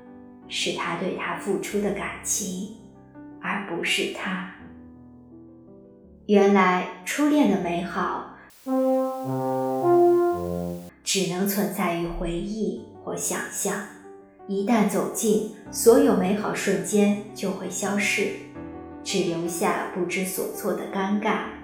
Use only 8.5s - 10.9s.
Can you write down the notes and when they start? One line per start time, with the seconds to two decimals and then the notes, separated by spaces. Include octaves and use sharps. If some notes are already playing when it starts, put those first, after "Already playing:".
8.67 C4
9.26 C3
9.83 F4
10.32 F2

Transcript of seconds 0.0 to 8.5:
是他对他付出的感情，而不是他。原来初恋的美好